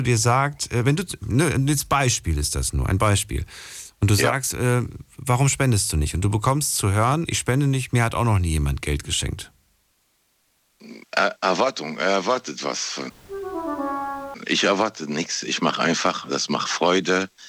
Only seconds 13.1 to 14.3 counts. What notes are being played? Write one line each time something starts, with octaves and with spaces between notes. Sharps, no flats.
G4
F#4
E4
D4
C#4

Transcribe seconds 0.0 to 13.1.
dir sagt, äh, wenn du, ne, das Beispiel ist das nur, ein Beispiel, und du ja. sagst, äh, warum spendest du nicht? Und du bekommst zu hören, ich spende nicht, mir hat auch noch nie jemand Geld geschenkt. Er Erwartung, er erwartet was.